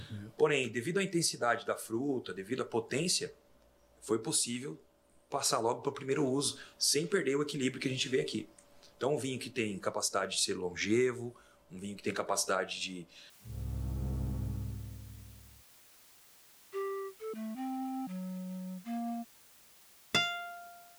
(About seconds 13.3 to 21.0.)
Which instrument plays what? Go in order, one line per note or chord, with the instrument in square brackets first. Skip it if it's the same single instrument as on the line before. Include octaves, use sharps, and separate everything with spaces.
[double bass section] C2 G#2
[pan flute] G4
A4
A3
C4
F#3
A#3
[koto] F5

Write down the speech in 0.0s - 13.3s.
Porém, devido à intensidade da fruta, devido à potência, foi possível passar logo para o primeiro uso, sem perder o equilíbrio que a gente vê aqui. Então, um vinho que tem capacidade de ser longevo, um vinho que tem capacidade de,